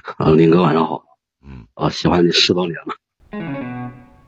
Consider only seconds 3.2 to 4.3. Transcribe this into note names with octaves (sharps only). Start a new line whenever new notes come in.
G#3
E3
C#3
C#4
B2